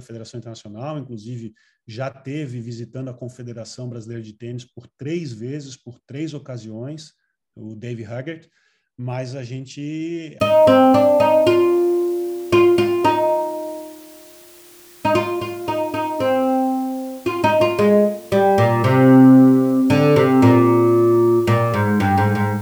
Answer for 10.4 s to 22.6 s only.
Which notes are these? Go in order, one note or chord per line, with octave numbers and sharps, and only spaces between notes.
D#4
C4
D4
D#4
F4
F4
F4
D#4
D#4
F4
F4
D#4
D#4
C4
F4
D#4
F4
G#3
G3
A#2
C3
D3
C3
A#2
A#2
G#2
G2
G#2
G#2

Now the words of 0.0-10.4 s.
da Federação Internacional, inclusive já teve visitando a Confederação Brasileira de Tênis por três vezes, por três ocasiões, o Dave Haggard, mas a gente